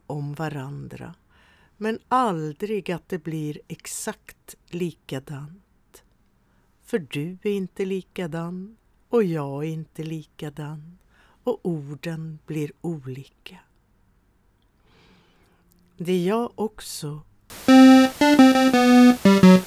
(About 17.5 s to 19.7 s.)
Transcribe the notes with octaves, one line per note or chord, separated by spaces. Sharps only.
C4
D4
C4
C4
B3
G3
F#3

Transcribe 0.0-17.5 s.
om varandra men aldrig att det blir exakt likadant. För du är inte likadan och jag är inte likadan och orden blir olika. Det jag också